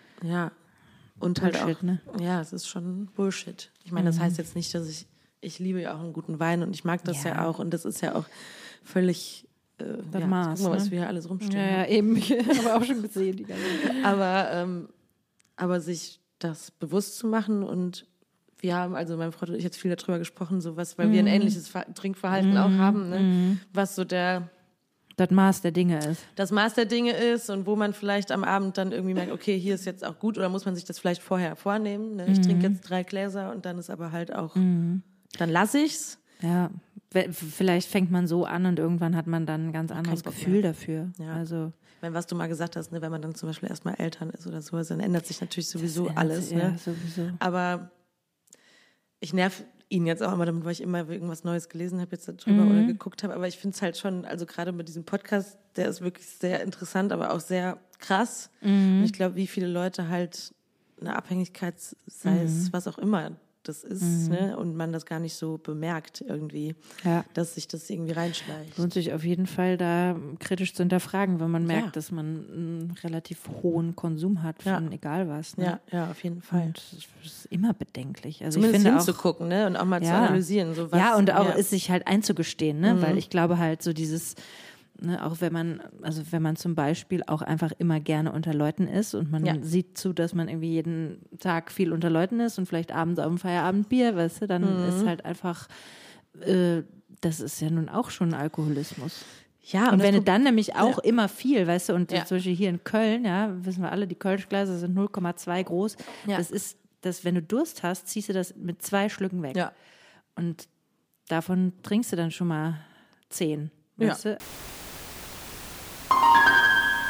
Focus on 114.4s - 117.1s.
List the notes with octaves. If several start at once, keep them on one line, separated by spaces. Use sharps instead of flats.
C6
A#5
G#6
G6